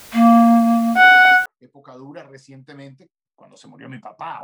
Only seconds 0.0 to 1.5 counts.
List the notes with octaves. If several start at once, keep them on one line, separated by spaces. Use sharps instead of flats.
A#3
F#5